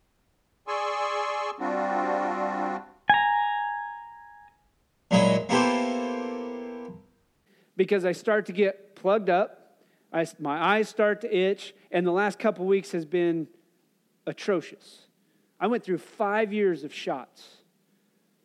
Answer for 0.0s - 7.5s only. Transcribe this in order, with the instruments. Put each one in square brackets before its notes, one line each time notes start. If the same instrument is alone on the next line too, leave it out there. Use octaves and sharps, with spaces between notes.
[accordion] G#4 D5 G#5 C6 C#6 E6
G3 C4 D4 F4 F#4
[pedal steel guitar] G#5 A#5
[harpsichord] A#2 F#3 G#3 E4 D#5 B5
A#3 B3 E4 G4 A4 C5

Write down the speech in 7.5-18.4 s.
because I start to get plugged up, I, my eyes start to itch, and the last couple weeks has been atrocious. I went through five years of shots.